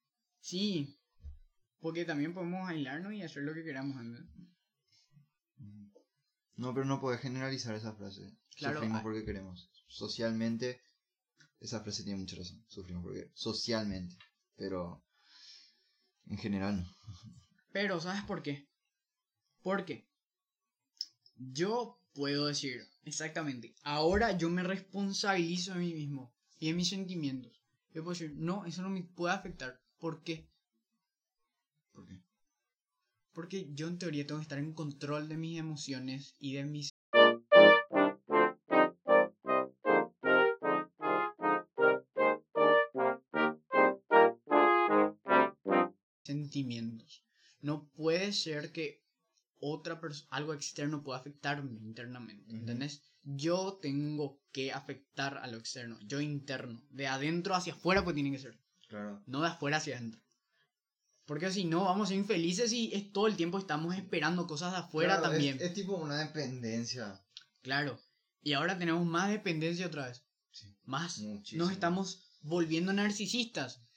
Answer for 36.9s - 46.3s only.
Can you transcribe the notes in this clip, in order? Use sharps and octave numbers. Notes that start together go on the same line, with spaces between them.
A#2 G#3 D4 A#4 D5
G#2 F3 G#3 C4 A#4 D5
C2 C3 D#3 G3 D4
D2 D3 F3 C4
F2 D3 G3 C4 D#4
G#2 F3 C4 A#4 D5
C2 C3 G3 C5 D#5
F2 D3 G3 A#3 D#4 G#4 C5
C3 F3 C4 D#4 G4 A#4
F2 D3 G#3 D#4
C2 C3 D#3 F4 G#4
F2 D3 F3 G#3 D#4
C3 D#3 G3 G4 A#4
D#2 D#3 G#3 G#4 C5
D#2 D#3 G#3 D4 A#4 D5
C3 G3 A#3
D#2 D#3 A#3 G4 A#4
C2 A#2 G3 C4 D#4 G#4 C5
A#2 G3 A#3 D#4 G4 A#4
D2 D3 G#3 D4 F4 G#4
G#2 D#3 G#3
D2 C3 G3
G2 F3 C4 D#4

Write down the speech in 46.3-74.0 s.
sentimientos. No puede ser que otra persona, algo externo pueda afectarme internamente. Ujú. ¿Entendés? Yo tengo que afectar a lo externo, yo interno. De adentro hacia afuera pues tiene que ser. Claro. No de afuera hacia adentro. Porque si no, vamos a ser infelices y es todo el tiempo estamos esperando cosas de afuera Claro, también. Es, es tipo una dependencia. Claro. Y ahora tenemos más dependencia otra vez. Sí. Más. Muchísimo. Nos estamos volviendo narcisistas.